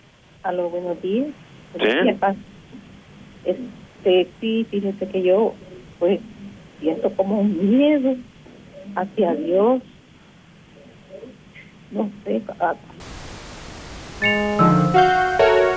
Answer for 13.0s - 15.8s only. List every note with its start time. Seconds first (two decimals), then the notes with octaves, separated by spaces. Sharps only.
14.22 G#3 A6 C#7 F7
14.59 D3 D#3 F3 E6
14.94 F#4 F5 F#5 G6
15.39 F#4 A4 A#4 C#5 E5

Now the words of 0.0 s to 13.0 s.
Aló, buenos días. ¿Sí? Este, sí, fíjese que yo, pues, siento como un miedo hacia Dios. No sé,